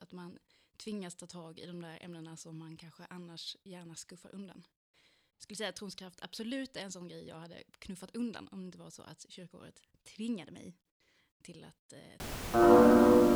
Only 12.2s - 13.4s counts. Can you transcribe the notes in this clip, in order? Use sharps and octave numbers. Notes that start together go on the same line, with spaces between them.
A#2
G2
B2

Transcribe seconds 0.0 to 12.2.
att man tvingas ta tag i de där ämnena som man kanske annars gärna skuffar undan. Jag skulle säga att trons kraft absolut är en sån grej jag hade knuffat undan om det inte var så att kyrkoåret tvingade mig till att eh,